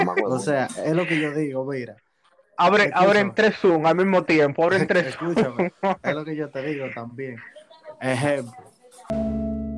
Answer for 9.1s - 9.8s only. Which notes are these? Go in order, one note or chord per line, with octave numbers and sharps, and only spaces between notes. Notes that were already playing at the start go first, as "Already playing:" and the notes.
Already playing: C#2 A3 E5